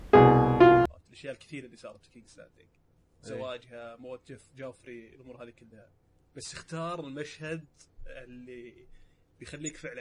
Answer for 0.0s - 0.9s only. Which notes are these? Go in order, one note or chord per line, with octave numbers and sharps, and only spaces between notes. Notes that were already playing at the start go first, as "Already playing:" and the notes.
C2 B2 G#4
F4